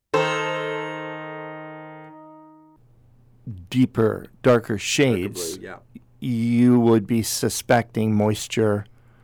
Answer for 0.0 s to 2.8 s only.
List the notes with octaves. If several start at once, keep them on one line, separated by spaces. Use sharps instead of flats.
D#3 A4 C5